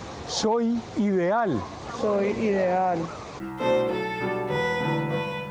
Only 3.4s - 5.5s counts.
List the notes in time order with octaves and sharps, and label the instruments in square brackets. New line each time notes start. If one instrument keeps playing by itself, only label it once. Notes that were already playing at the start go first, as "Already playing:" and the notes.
Already playing: [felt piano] C2
[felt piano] B2 A3 D4 A4 [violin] C5
[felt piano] B1 [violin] A4
[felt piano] B2 G3 D4 G4
[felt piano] E1 [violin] B4
[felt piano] E2 D3 A3
[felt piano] G2 [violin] B4